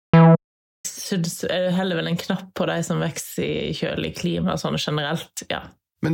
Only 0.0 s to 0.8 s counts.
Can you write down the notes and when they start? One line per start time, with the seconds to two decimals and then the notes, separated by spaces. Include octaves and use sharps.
0.13 E3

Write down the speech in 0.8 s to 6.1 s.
syns heller vel en knapp på de som vokser i kjølig klima sånn generelt. ja. Men